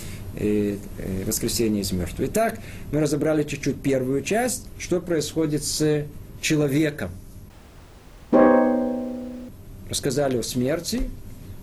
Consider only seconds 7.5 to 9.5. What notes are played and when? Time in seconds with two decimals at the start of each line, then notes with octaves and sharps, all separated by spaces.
8.33 B3 D#4 G4 C5 C#5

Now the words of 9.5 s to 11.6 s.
Рассказали о смерти,